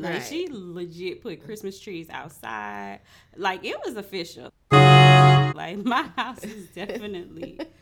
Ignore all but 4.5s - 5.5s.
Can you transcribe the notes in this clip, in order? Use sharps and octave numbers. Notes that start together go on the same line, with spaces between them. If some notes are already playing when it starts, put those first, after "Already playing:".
F#2 C#3 F#3 D#4 F4 F#4 G#4 D#6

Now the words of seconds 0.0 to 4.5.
Like Right. she legit put Christmas trees outside. Like it was official.